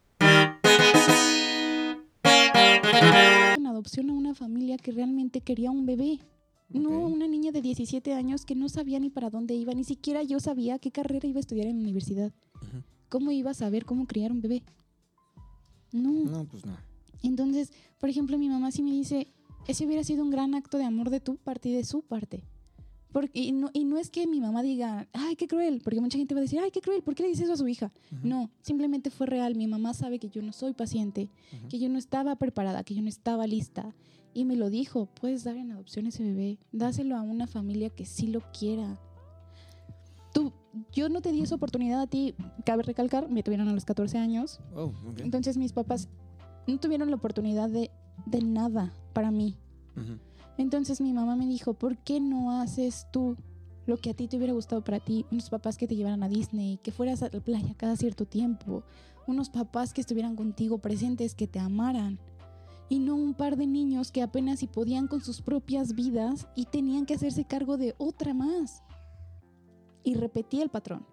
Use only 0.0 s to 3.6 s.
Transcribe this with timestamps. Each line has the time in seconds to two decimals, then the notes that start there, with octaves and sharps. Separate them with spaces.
0.21 D#3 G3
0.64 G#3 B3
0.79 G#3 B3
0.94 B3 D#4
1.08 B3 D#4
2.25 A#3 C#4
2.54 G3 A#3
2.83 G#3
2.93 A#3
3.01 E3 G#3
3.12 G3 A#3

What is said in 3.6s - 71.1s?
en adopción a una familia que realmente quería un bebé. No una niña de 17 años que no sabía ni para dónde iba, ni siquiera yo sabía qué carrera iba a estudiar en la universidad. ¿Cómo iba a saber cómo criar un bebé? No. No, pues no. Entonces, por ejemplo, mi mamá sí me dice, ese hubiera sido un gran acto de amor de tu parte y de su parte. Porque, y, no, y no es que mi mamá diga, ay, qué cruel, porque mucha gente va a decir, ay, qué cruel, ¿por qué le dices eso a su hija? No, simplemente fue real. Mi mamá sabe que yo no soy paciente, que yo no estaba preparada, que yo no estaba lista. Y me lo dijo, puedes dar en adopción ese bebé, dáselo a una familia que sí lo quiera. Tú, yo no te di esa oportunidad a ti, cabe recalcar, me tuvieron a los 14 años, Oh, entonces mis papás no tuvieron la oportunidad de, de nada para mí. Entonces mi mamá me dijo, ¿por qué no haces tú lo que a ti te hubiera gustado para ti? Unos papás que te llevaran a Disney, que fueras a la playa cada cierto tiempo, unos papás que estuvieran contigo presentes, que te amaran. Y no un par de niños que apenas si podían con sus propias vidas y tenían que hacerse cargo de otra más. Y repetí el patrón.